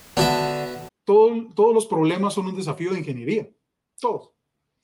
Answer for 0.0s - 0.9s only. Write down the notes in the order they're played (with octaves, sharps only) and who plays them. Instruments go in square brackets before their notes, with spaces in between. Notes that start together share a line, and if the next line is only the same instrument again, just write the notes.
[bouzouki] D3 [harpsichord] B3 F#4 E5